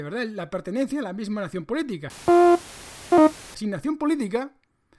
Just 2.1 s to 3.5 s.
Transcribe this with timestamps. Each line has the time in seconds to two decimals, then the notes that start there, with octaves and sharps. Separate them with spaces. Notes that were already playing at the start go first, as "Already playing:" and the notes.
2.28 F4
3.12 F4
3.18 D#4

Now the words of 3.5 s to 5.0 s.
Sin nación política,